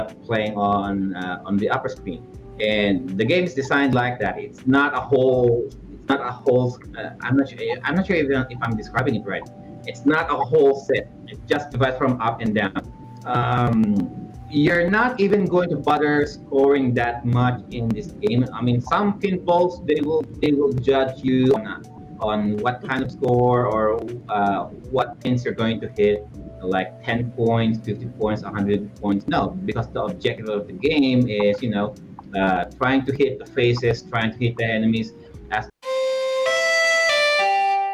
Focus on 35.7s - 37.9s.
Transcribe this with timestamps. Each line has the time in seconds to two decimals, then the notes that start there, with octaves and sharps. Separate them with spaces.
35.85 C5
36.46 E5
37.09 D5
37.39 G4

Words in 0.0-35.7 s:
up playing on uh, on the upper screen, and the game is designed like that. It's not a whole. It's not a whole. Uh, I'm not sure. I'm not sure if, if I'm describing it right. It's not a whole set. It just divides from up and down. Um, you're not even going to bother scoring that much in this game. I mean, some pinballs they will they will judge you on, on what kind of score or uh, what pins you're going to hit, like 10 points, 50 points, 100 points. No, because the objective of the game is you know uh, trying to hit the faces, trying to hit the enemies as